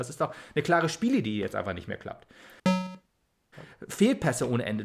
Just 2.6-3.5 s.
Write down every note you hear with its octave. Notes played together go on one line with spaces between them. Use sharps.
F#3